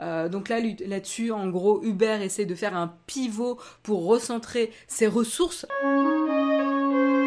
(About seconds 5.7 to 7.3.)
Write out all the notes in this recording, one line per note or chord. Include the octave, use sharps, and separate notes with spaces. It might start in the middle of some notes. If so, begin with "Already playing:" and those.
Already playing: C#5
C#4
D#4
C#4 D#5
C#5
C5